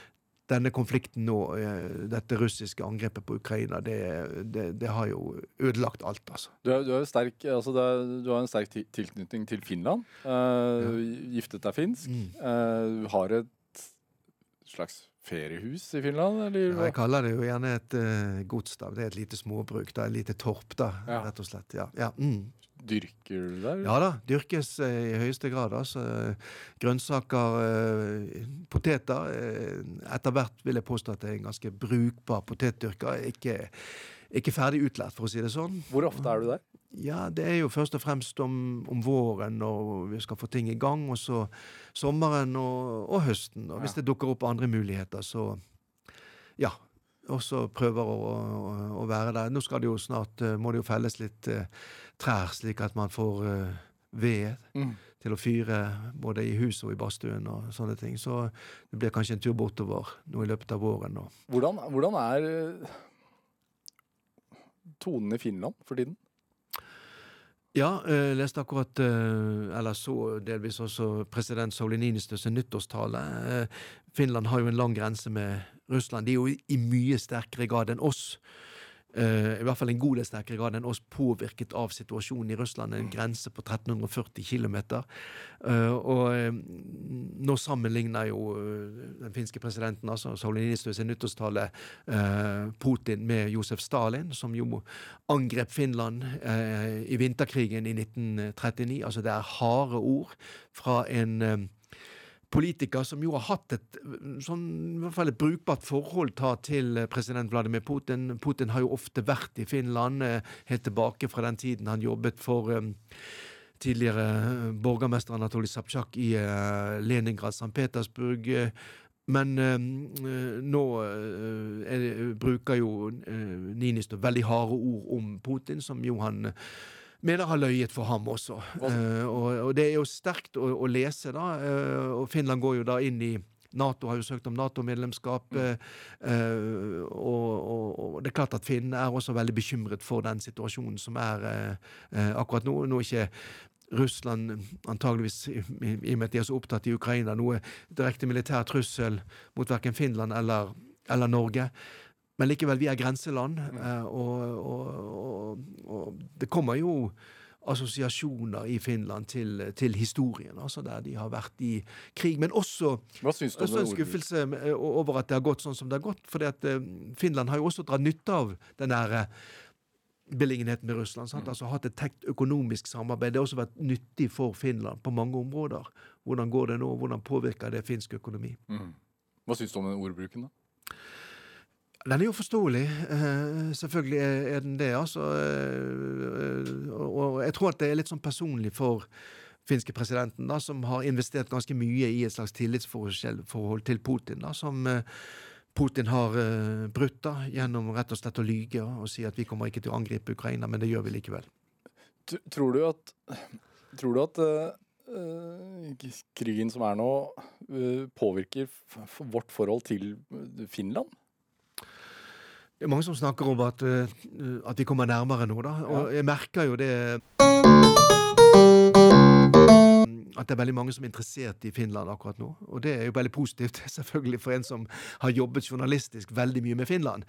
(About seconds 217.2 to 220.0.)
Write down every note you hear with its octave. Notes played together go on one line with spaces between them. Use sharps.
C#4
D2
A4
D5
G#4
A#4
G3
G3
C#2
D#2
A3